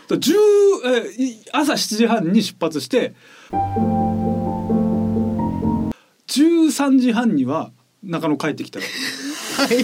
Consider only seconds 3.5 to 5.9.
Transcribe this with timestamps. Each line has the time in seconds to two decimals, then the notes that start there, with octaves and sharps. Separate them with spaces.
3.53 G2 G5
3.76 F3 A3
4.00 G2
4.22 F3 A3
4.46 G2 A5
4.69 F3 A3
4.92 G2
5.15 F3 A3
5.39 F1 A#5
5.62 D#2 D#3 A3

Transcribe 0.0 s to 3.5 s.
だから10えい朝7時半に出発して